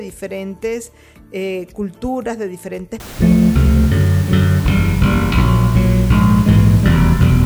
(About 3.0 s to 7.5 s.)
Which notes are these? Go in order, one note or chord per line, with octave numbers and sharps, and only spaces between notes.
C#2 C3 F3 A3
C#2 C3 F3 A3
F#2 D3 F#3
F#2 D3 F#3
F#1 E2 B2 G3
F#1 E2 B2 G3
A#1 A#2 F#3
A#1 A#2 F#3
A#1 G#2 E3 G#3
A#1 G#2 E3 G#3
F1 E2 B2 G3
F1 E2 B2 G3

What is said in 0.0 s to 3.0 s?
diferentes eh, culturas, de diferentes